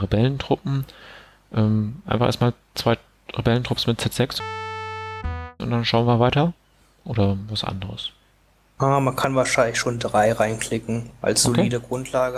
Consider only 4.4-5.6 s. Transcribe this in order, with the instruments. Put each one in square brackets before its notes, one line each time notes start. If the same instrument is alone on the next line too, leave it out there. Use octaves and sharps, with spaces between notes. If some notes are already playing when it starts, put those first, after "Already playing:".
Already playing: [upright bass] G2 [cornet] A4
[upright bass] E2 [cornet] B3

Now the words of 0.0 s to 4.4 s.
Rebellentruppen. Ähm, einfach erstmal zwei Rebellentrupps mit Z6